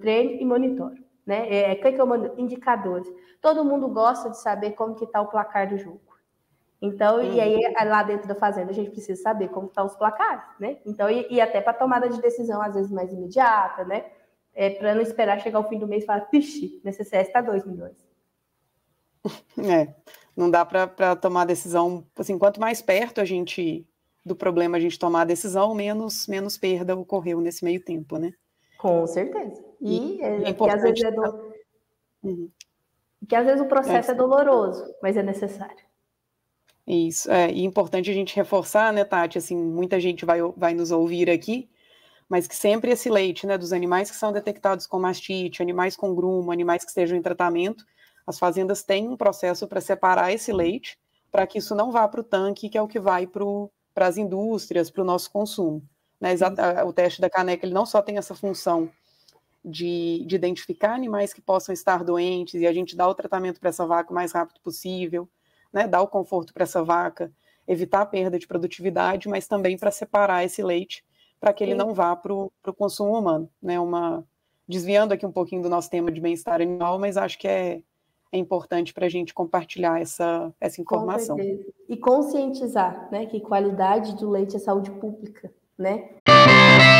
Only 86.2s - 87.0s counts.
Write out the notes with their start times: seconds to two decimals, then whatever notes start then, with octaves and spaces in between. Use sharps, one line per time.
86.28 C3 D5
86.48 G3 C5
86.68 C3
86.79 E5